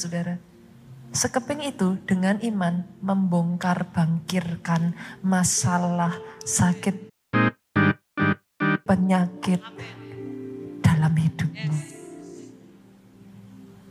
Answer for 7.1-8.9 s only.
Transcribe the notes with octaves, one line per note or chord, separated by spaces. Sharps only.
A#2 G#3 C4 D#4
G#2 D#3 G3 D4
G#2 D#3 G3 D4
D#3 G3 D4